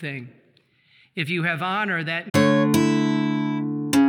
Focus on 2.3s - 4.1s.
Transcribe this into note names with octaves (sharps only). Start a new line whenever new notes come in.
D3 A3 C#5
E4
C#3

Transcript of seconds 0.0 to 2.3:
thing. If you have honor, that